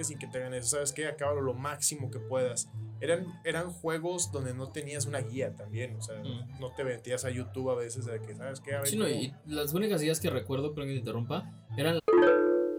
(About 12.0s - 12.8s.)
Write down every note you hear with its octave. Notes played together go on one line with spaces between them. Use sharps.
D#4 F4 A4 B4 C#5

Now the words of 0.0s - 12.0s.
Sin que te hagan eso, ¿sabes qué? Acábalo lo máximo que puedas. Eran, eran juegos donde no tenías una guía también, o sea, no te metías a YouTube a veces de que, ¿sabes qué? A ver Sí, no, y las únicas ideas que recuerdo, perdón que te interrumpa, eran